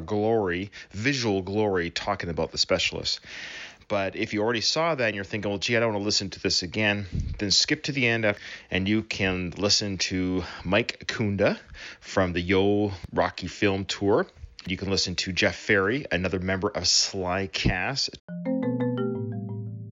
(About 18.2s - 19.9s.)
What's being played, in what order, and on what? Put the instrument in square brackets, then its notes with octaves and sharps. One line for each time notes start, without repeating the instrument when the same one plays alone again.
[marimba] F3
A3 C4 C5
B2 B3 B4
B2 B3 B4
A3 G4
A2
G3
A2
E3